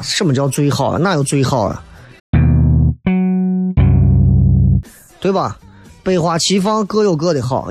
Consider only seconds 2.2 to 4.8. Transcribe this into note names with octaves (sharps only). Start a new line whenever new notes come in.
D#2 B2
F#3
C2 F#2 F#3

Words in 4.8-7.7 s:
对吧？百花齐放，各有各的好。